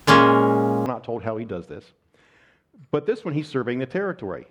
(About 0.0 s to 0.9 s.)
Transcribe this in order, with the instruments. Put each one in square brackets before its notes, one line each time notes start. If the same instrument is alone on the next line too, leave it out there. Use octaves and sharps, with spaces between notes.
[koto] A#2 G#3 A#3 C#4